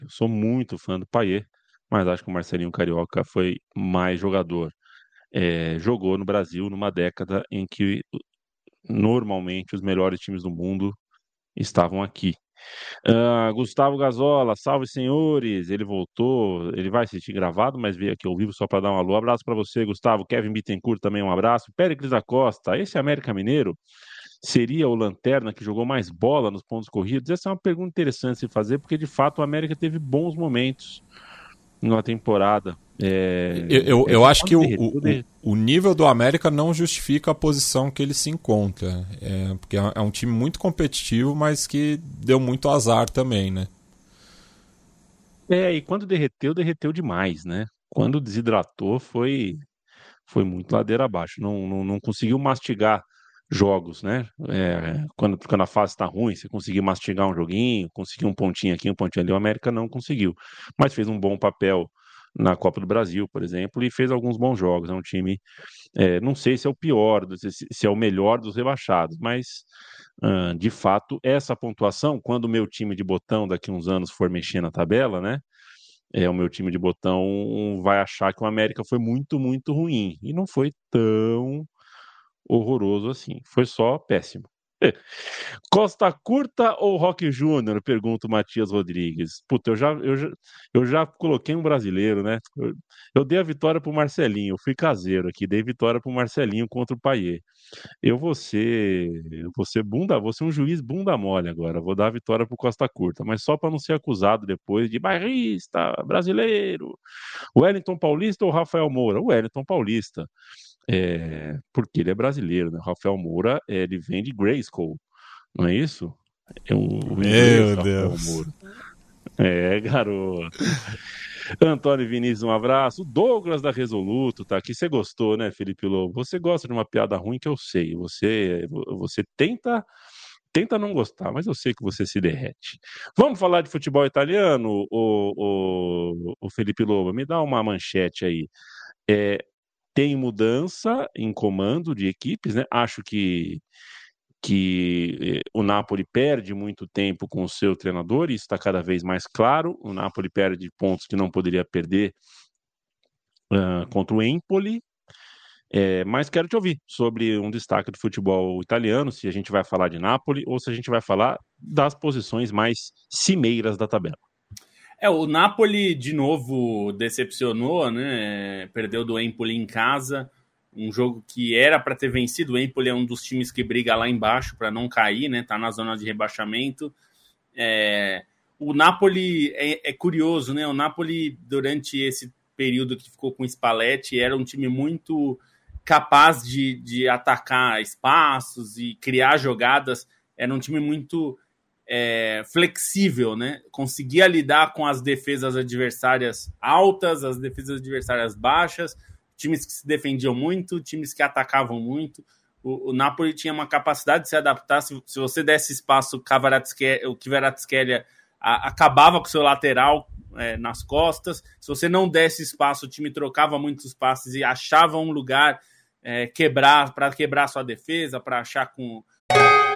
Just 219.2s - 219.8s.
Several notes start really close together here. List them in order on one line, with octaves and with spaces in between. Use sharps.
F#5 G#4 G5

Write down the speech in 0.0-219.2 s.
Eu sou muito fã do Paier, mas acho que o Marcelinho Carioca foi mais jogador. É, jogou no Brasil numa década em que normalmente os melhores times do mundo estavam aqui. Uh, Gustavo Gazola, salve senhores, ele voltou, ele vai assistir gravado, mas veio aqui ao vivo só para dar um alô. Abraço para você, Gustavo. Kevin Bittencourt também um abraço. Péricles da Costa, esse América Mineiro seria o Lanterna que jogou mais bola nos pontos corridos? Essa é uma pergunta interessante de fazer, porque de fato o América teve bons momentos na temporada. É, eu, eu, eu acho que o, o, o, nível do América não justifica a posição que ele se encontra. É, porque é, é um time muito competitivo, mas que deu muito azar também, né? É, e quando derreteu, derreteu demais, né? Quando desidratou, foi, foi muito ladeira abaixo. Não, não, não conseguiu mastigar jogos, né? É, quando, quando a fase está ruim, você conseguir mastigar um joguinho, conseguir um pontinho aqui, um pontinho ali, o América não conseguiu. Mas fez um bom papel na Copa do Brasil, por exemplo, e fez alguns bons jogos. É um time, é, não sei se é o pior, se, é o melhor dos rebaixados, mas uh, de fato, essa pontuação, quando o meu time de botão daqui uns anos for mexer na tabela, né? É, o meu time de botão vai achar que o América foi muito, muito ruim. E não foi tão horroroso assim. Foi só péssimo. Costa Curta ou Rock Júnior? Pergunta o Matias Rodrigues. Puta, eu já, eu já, eu já coloquei um brasileiro, né? Eu, eu dei a vitória pro Marcelinho, eu fui caseiro aqui, dei vitória pro Marcelinho contra o Paier. Eu vou ser, eu vou ser bunda, vou ser um juiz bunda mole agora, vou dar a vitória pro Costa Curta, mas só para não ser acusado depois de bairrista, brasileiro. Wellington Paulista ou Rafael Moura? O Wellington Paulista. É, porque ele é brasileiro, né? Rafael Moura, é, ele vem de Grayskull, não é isso? É um, Meu Deus. É, garoto. Antônio Vinícius, um abraço. Douglas da Resoluto tá aqui. Você gostou, né, Felipe Lobo? Você gosta de uma piada ruim que eu sei. Você, você tenta tenta não gostar, mas eu sei que você se derrete. Vamos falar de futebol italiano, o, o, o Felipe Lobo? Me dá uma manchete aí. É, tem mudança em comando de equipes, né? Acho que que eh, o Napoli perde muito tempo com o seu treinador, isso está cada vez mais claro. O Napoli perde pontos que não poderia perder uh, contra o Empoli. É, mas quero te ouvir sobre um destaque do futebol italiano, se a gente vai falar de Napoli ou se a gente vai falar das posições mais cimeiras da tabela. É, o Napoli de novo decepcionou, né? Perdeu do Empoli em casa, um jogo que era para ter vencido. O Empoli é um dos times que briga lá embaixo para não cair, né? Tá na zona de rebaixamento. É... O Napoli é, é, curioso, né? O Napoli durante esse período que ficou com o Spalletti era um time muito capaz de, de atacar espaços e criar jogadas. Era um time muito é, flexível, né? Conseguia lidar com as defesas adversárias altas, as defesas adversárias baixas, times que se defendiam muito, times que atacavam muito. O, o Napoli tinha uma capacidade de se adaptar. Se, se você desse espaço, o Kvaratskhelia acabava com o seu lateral é, nas costas. Se você não desse espaço, o time trocava muitos passes e achava um lugar é, quebrar para quebrar sua defesa, para achar com